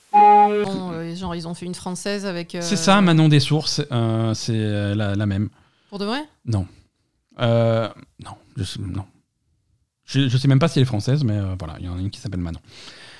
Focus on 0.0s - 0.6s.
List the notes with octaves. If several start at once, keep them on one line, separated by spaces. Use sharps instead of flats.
G#3 G#5